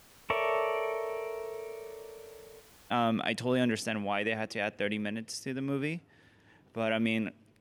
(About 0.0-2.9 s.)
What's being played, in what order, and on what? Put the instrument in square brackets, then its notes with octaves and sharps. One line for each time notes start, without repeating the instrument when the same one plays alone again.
[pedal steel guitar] A4 A#4 C#5 D5 E5